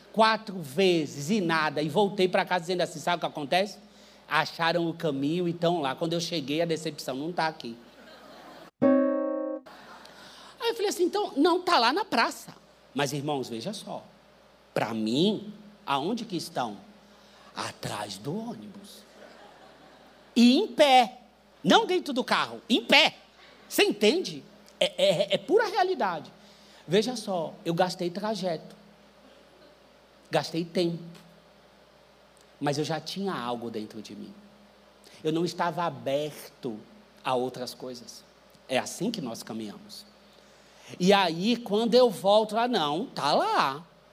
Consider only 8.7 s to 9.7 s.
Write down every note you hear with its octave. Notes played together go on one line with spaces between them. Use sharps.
C4 D#4 C#5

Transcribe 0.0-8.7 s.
quatro vezes e nada, e voltei para casa dizendo assim: sabe o que acontece? Acharam o caminho e estão lá. Quando eu cheguei, a decepção não está aqui.